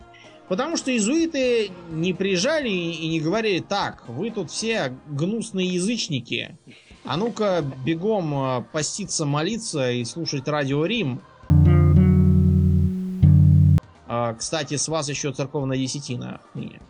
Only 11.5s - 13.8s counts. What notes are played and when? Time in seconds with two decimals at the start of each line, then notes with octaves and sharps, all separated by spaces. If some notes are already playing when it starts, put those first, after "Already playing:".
Already playing: F2 D3
11.65 F3
11.96 F#3
13.22 F#2 D3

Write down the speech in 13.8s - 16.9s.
А, кстати, с вас еще церковная десятина.